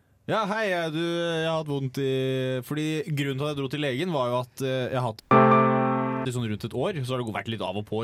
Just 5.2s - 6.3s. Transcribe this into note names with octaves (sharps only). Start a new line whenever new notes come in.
C3 A3 C4 D6
D6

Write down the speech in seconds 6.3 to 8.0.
det sånn rundt et år. Så har det vært litt av og på.